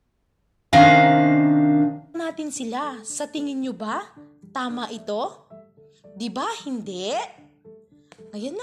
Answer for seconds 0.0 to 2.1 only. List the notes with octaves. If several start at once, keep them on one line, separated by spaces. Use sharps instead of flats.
C3 D#3 C#4 D4 F5 A#5